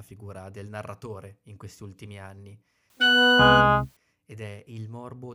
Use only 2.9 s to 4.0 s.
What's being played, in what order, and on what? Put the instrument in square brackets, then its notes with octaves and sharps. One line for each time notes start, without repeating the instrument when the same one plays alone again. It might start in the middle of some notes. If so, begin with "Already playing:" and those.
[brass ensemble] B3 [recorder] F#6
[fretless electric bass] C2 [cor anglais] G#3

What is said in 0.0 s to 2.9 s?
figura del narratore in questi ultimi anni